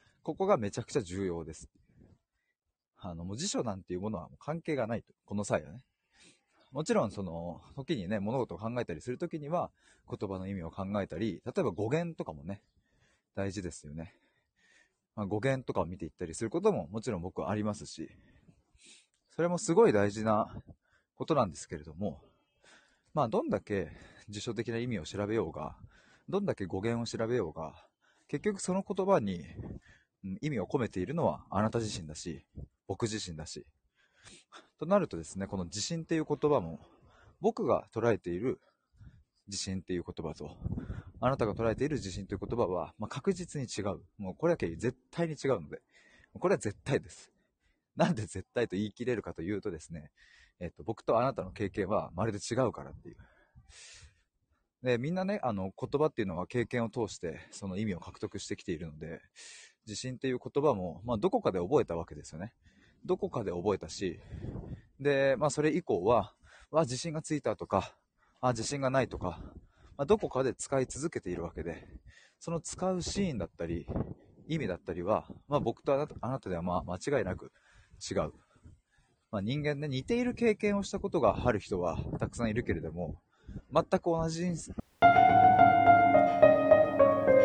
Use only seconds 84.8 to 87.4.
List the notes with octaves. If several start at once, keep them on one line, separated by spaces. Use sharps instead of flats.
F5
F#5
F#5
F#5
F5
F5
D#5
D#5
D#5
C#5
C5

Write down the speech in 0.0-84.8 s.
ここがめちゃくちゃ重要です。あの、もう辞書なんていうものは関係がないと。この際はね。もちろん、その、時にね、物事を考えたりするときには、言葉の意味を考えたり、例えば語源とかもね、大事ですよね。まあ、語源とかを見ていったりすることももちろん僕はありますし、それもすごい大事なことなんですけれども、まあどんだけ辞書的な意味を調べようが、どんだけ語源を調べようが、結局その言葉に意味を込めているのはあなた自身だし、僕自身だし。となるとですね、この自信っていう言葉も、僕が捉えている自信っていう言葉と、あなたが捉えている自信という言葉は、まあ、確実に違う。もうこれだけ絶対に違うので、これは絶対です。なんで絶対と言い切れるかというとですね、えっと、僕とあなたの経験はまるで違うからっていう。で、みんなね、あの、言葉っていうのは経験を通して、その意味を獲得してきているので、自信っていう言葉も、まあ、どこかで覚えたわけですよね。どこかで覚えたし、で、まあ、それ以降は、わ、自信がついたとか、あ、自信がないとか、まあ、どこかで使い続けているわけで、その使うシーンだったり、意味だったりは、まあ僕とあなたあなたではまあ間違いなく違う。まあ人間ね、似ている経験をしたことがある人はたくさんいるけれども、全く同じ